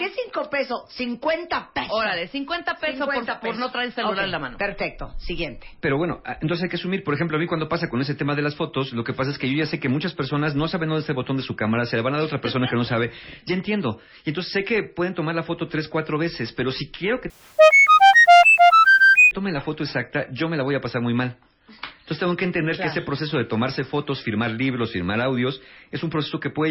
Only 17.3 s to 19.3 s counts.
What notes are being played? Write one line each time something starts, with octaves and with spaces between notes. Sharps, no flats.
D#5
C#7
D#6
G5
A#6
F5
E7
F5
E6
G6
G6
D#7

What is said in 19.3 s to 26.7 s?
tome la foto exacta, yo me la voy a pasar muy mal. Entonces tengo que entender Claro. que ese proceso de tomarse fotos, firmar libros, firmar audios, es un proceso que puede